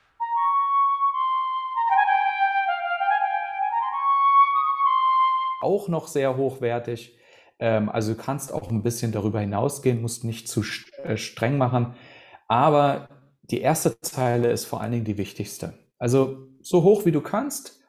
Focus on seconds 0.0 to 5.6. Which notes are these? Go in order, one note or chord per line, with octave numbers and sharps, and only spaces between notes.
A#5
C#6
C6
A#5
A#5
G5
G#5
G5
F5
F5
G5
G#5
G5
G#5
A#5
C6
C#6
D#6
C#6
C#6
C6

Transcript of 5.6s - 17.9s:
auch noch sehr hochwertig. Ähm, also du kannst auch ein bisschen darüber hinausgehen, musst nicht zu äh, streng machen. Aber die erste Zeile ist vor allen Dingen die wichtigste. Also so hoch wie du kannst,